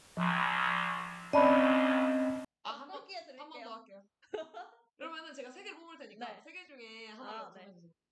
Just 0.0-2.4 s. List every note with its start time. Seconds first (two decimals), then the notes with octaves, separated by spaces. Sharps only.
0.17 C2 F3
1.33 C2 F2 C4 C#4 D5 D#5 A5 B5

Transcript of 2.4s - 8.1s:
아, 한 번, 뽑기에 한번더 드릴게요. 할게요. 그러면은 제가 세 개 뽑을 테니까 네. 세개 중에 하나를 아, 네.